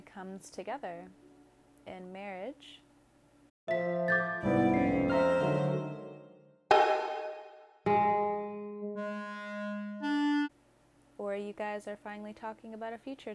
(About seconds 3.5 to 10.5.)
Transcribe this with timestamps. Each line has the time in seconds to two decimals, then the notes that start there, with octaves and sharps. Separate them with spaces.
3.68 F3 E5 B6
4.08 D6 G6 A6
4.43 C2 G#2 B3 E4 D5
4.74 F2 C#4 C7
5.10 G#3 C5 E5 A#5 F6
5.41 D3 D#3 F#3
6.71 A4 D#5 G#5
7.86 G#3
8.96 G#3
10.02 D4